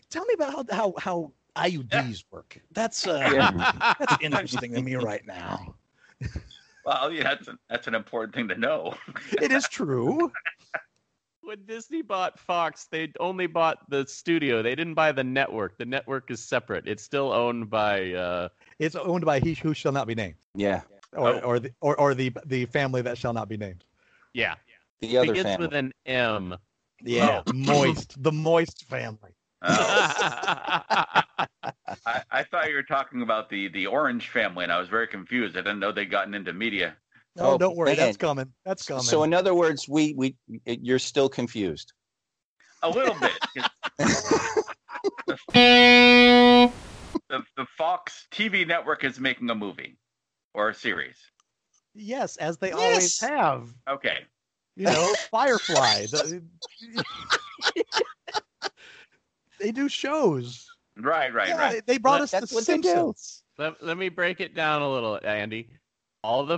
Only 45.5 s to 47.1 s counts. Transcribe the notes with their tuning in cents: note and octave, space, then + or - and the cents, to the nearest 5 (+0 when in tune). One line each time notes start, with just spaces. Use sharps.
B3 -20